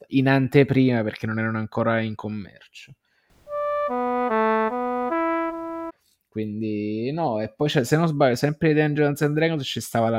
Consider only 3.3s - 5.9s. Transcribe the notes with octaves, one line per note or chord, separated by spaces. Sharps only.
D5
B3
A3
B3
E4
E4